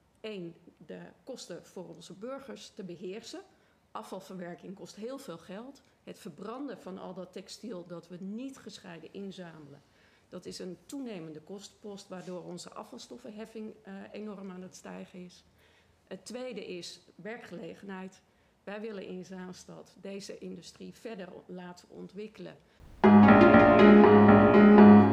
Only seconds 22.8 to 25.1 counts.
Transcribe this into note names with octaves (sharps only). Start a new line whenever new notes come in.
G#2 G#4
C#4
A#1
F4
A#1
F4
G#3 G#4
G#2
A#1
G#3
G#2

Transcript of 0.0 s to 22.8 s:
één, de kosten voor onze burgers te beheersen. Afvalverwerking kost heel veel geld. Het verbranden van al dat textiel dat we niet gescheiden inzamelen dat is een toenemende kostenpost, waardoor onze afvalstoffenheffing uh, enorm aan het stijgen is. Het tweede is werkgelegenheid. Wij willen in Zaanstad deze industrie verder laten ontwikkelen.